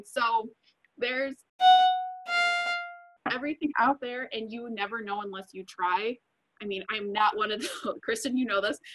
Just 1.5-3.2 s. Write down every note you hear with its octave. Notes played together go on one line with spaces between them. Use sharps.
F#5
F5